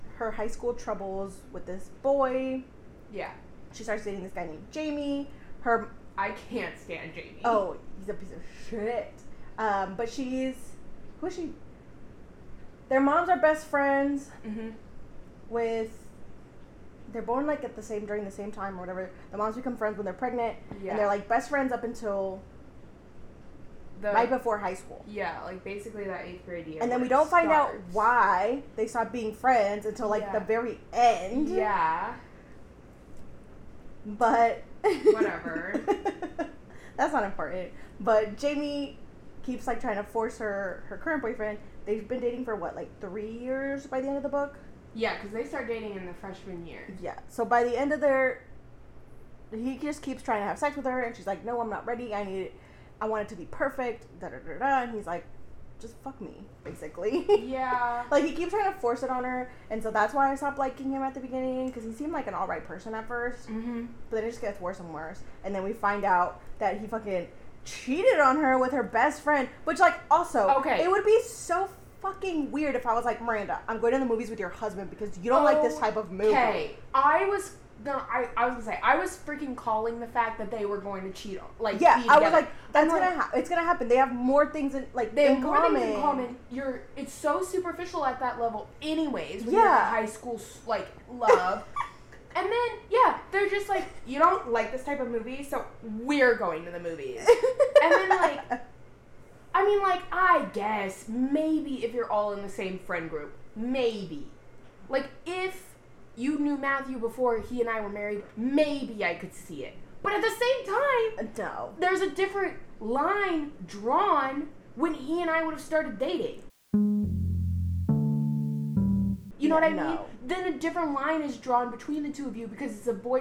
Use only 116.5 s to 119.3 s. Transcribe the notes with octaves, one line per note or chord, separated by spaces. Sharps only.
G#3
F1
D3 A3
D1 A1 G3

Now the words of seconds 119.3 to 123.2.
You know Yeah, what I no. mean? Then a different line is drawn between the two of you because it's a boy